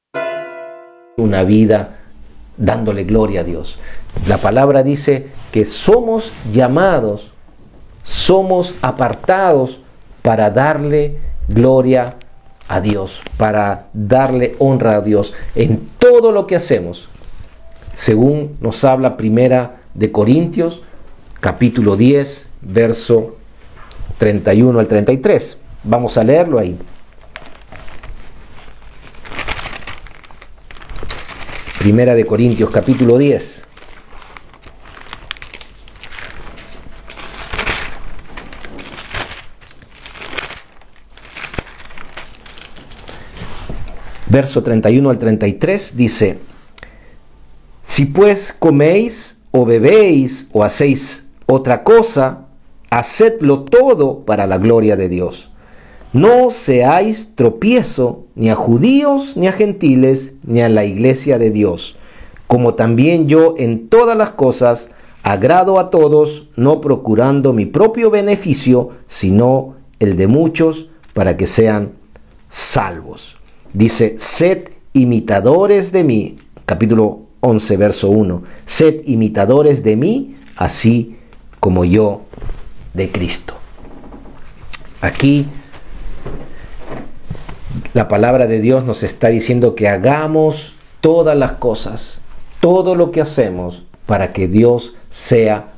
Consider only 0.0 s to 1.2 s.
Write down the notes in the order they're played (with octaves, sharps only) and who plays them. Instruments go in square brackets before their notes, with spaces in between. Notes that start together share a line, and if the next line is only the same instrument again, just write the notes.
[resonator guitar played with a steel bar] F4 B4 E5